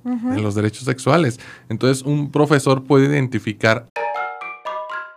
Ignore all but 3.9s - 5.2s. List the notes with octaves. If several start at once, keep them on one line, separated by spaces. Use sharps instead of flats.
A#4 D5 G#5 A#5 A6 D#7
F#5 E6 F6
D6 D7
D#5 B5 D6
C6 F6 G#6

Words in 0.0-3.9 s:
de los derechos sexuales. Entonces, un profesor puede identificar